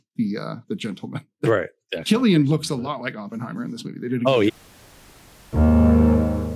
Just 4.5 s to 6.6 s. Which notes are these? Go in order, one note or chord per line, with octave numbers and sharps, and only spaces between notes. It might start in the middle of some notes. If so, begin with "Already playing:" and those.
D#2 G#2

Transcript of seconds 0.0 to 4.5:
the uh the gentleman Right. Yeah. cillian looks a lot like oppenheimer in this movie they did a good Oh, job,